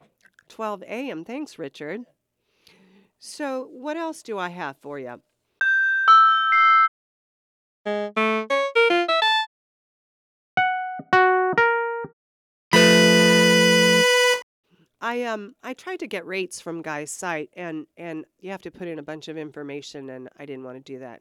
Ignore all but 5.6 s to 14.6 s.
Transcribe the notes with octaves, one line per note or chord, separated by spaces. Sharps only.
G6
E6
C7
G#3
A3
C#5
A#4
F4
E5
A5
F#5
F#4
A#4
F3 A3 B4 B5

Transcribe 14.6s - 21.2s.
I um I tried to get rates from Guy's site and and you have to put in a bunch of information and I didn't want to do that.